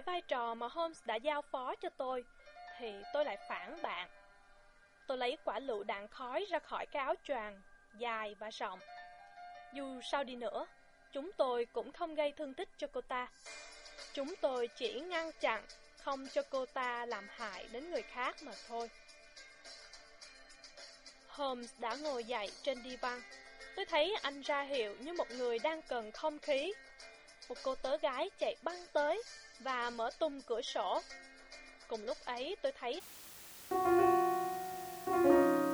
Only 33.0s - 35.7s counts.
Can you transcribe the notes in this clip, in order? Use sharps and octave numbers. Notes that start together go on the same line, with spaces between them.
F#4
F4
F#4
F#4
F4
C#4
D#4